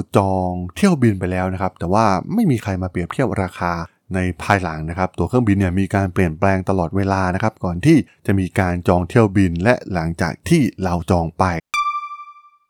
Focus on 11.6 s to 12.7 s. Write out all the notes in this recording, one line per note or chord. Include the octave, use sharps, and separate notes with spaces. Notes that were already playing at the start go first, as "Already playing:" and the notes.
D6